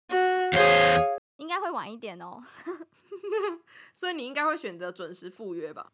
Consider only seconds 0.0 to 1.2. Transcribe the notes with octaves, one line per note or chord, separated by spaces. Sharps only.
F#4
E2 G#4 C5 C#5 F5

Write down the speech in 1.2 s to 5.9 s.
应该会晚一点哦。所以你应该会选择准时赴约吧？